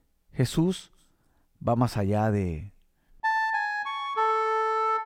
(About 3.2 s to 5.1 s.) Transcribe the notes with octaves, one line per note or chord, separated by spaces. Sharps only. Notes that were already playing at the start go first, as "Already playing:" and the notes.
A5
G#5
C#6
A4